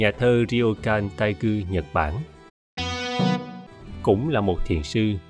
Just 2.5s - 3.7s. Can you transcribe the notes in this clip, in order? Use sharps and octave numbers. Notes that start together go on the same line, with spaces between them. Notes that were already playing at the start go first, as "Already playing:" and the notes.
F2 B3
C3 D#3 F#3 A#3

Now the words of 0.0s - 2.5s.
Nhà thơ ryokan taiku nhật bản,